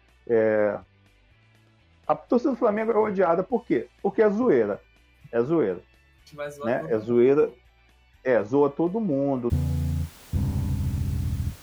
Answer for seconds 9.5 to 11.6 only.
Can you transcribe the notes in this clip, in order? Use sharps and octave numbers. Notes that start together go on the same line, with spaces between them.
E2 C#3 B3
E1 C#2 G2 C3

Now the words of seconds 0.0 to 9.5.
É... A torcida do Flamengo é odiada por quê? Porque é zoeira. É zoeira. Vai zoar Né? todo É mundo. zoeira. É, zoa todo mundo.